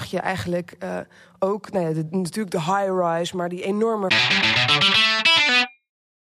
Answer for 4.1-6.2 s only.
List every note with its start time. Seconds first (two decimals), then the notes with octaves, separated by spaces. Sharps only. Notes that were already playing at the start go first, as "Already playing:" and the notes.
4.12 A2
4.18 B2
4.31 G2
4.44 A2
4.56 B2
4.69 D3
4.82 G3
4.95 A3
5.26 E4
5.37 D4
5.49 B3